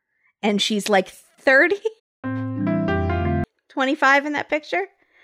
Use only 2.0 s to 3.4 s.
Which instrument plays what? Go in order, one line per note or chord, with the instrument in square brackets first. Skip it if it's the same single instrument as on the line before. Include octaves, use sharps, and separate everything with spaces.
[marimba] A2 [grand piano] C4
[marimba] E3 G3 D4
[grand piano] E4
[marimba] F2 [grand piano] G4
[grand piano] F4
[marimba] D3 A3 C4 [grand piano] F4